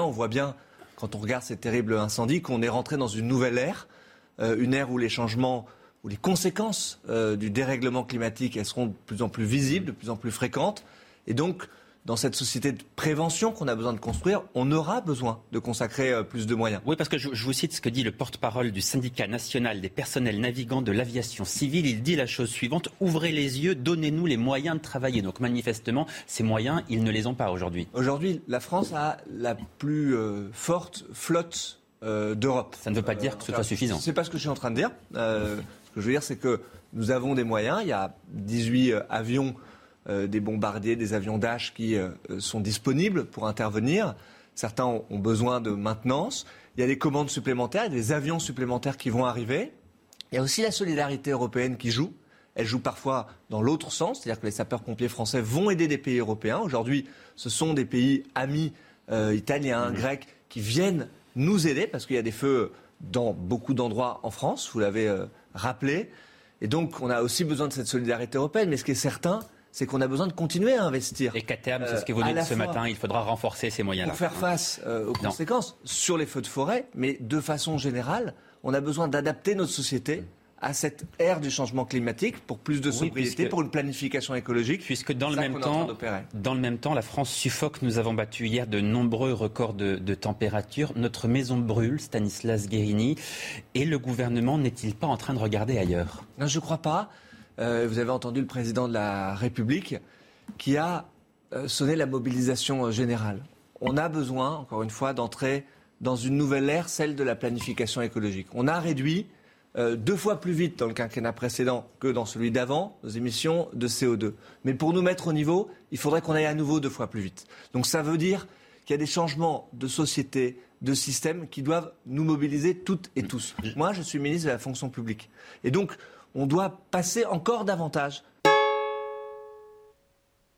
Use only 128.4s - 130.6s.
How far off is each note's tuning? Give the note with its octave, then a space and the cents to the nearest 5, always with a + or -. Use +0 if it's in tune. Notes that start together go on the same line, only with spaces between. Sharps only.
G#4 +45 C#5 +0